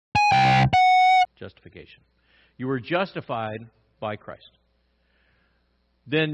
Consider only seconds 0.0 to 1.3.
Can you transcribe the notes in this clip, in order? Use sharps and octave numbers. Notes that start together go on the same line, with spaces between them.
G#5
C2 G5
F#5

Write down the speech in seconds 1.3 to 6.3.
Justification. You were justified by Christ. Then